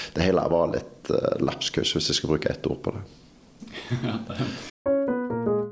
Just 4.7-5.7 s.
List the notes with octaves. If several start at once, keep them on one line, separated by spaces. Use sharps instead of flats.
C#4 C#5
B3 B4
A#2 A#3 A#4
G#3 G#4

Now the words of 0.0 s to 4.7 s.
det hele var litt uh, lapskaus, hvis jeg skal bruke ett ord på det. Ja, det er en